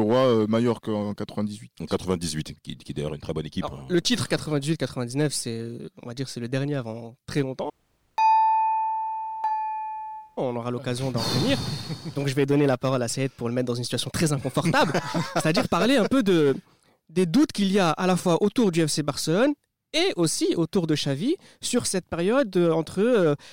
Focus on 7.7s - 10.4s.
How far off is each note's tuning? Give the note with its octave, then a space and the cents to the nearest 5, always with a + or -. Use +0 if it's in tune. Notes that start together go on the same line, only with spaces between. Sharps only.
A5 +5
A5 -20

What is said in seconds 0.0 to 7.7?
Roi euh, Mallorca en 98. en 98, qui, qui est d'ailleurs une très bonne équipe. Alors, hein. le titre 98-99, c'est, on va dire, c'est le dernier avant très longtemps.